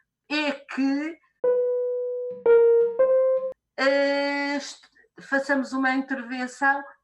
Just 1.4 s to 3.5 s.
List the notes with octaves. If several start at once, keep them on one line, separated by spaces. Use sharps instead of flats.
B4
A#4
C5